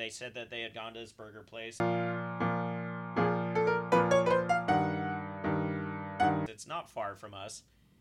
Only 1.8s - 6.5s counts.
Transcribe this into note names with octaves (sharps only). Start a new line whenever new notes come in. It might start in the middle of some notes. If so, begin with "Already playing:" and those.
Already playing: A#2 F3 F4
A#2 F3
A#2 F3 G#4
A4
A#4
A#2 F3 B4
C#5
B4
C5
F5
G2 D#3 F#5
G2 D#3
G2 D#3 F#5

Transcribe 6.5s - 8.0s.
It's not far from us.